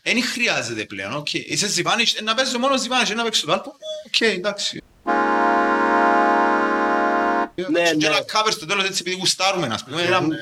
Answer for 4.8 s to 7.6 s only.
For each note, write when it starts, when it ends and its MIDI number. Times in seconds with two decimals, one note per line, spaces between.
5.07 7.44 56
5.07 7.44 58
5.07 7.44 61
5.07 7.44 63
5.07 7.44 65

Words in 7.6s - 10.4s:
ε, Ναι, και ναι. ένα cover στο τέλος έτσι επειδή γουστάρουμε, ας πούμε, ένα